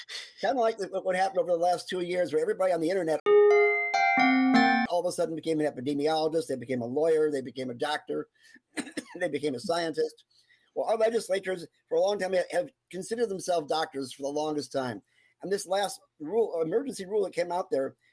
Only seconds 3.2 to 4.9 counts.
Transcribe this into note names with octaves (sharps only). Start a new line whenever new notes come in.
G#4
F5
F5 G5
C4 F#5
A#3 F#5 G5 A6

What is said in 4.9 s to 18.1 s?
all of a sudden became an epidemiologist, they became a lawyer, they became a doctor, they became a scientist. Well, our legislators for a long time have considered themselves doctors for the longest time. And this last rule, emergency rule that came out there,